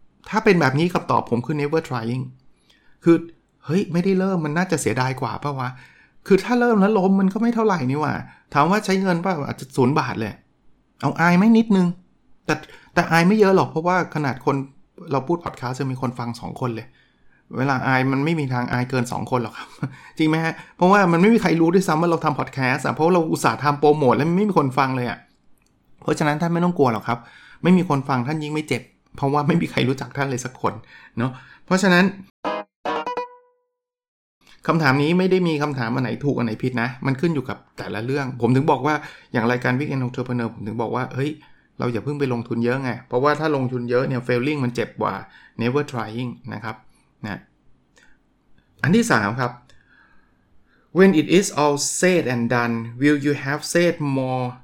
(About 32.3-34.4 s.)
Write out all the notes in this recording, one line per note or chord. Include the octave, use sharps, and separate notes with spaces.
E3 G#3 C4 D#4
D#3 G3 B3 D#4 F#4
A#4
B4
B4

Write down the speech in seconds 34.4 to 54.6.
คำถามนี้ไม่ได้มีคำถามอันไหนถูกอันไหนผิดนะ มันขึ้นอยู่กับแต่ละเรื่อง ผมถึงบอกว่า อย่างรายการ Weekend Entrepreneur ผมถึงบอกว่าเฮ้ย เราอย่าเพิ่งไปลงทุนเยอะไง เพราะว่าถ้าลงทุนเยอะเนี่ย failing มันเจ็บกว่า never trying นะครับ นะ อันที่ 3 ครับ when it is all said and done will you have said more